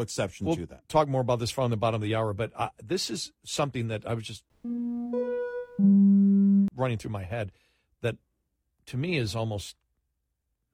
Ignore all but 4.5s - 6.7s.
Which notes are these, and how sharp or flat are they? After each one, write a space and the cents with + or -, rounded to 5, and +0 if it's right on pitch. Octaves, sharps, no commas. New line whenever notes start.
A#3 +40
B4 -20
G3 +20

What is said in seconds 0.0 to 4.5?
exception we'll to that. Talk more about this from the bottom of the hour, but uh, this is something that I was just